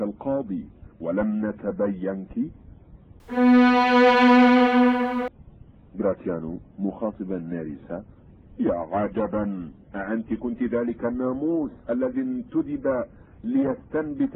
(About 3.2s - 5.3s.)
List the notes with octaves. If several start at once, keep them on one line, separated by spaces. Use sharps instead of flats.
B3